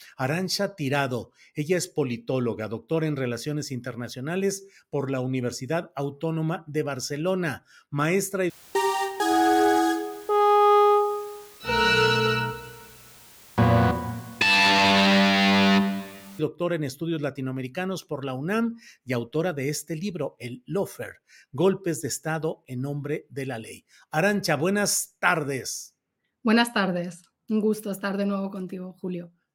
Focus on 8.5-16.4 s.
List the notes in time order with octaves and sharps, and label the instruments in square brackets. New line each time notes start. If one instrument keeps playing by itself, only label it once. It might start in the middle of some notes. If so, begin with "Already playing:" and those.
[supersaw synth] G4 A#5
[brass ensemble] E4 F#5 [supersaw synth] G#4 G#6
[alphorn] G#4
[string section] B1 A3 A#4 E6 F#6
[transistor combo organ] F2 F#3 B3 [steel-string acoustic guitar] A#2
[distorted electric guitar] G2 A5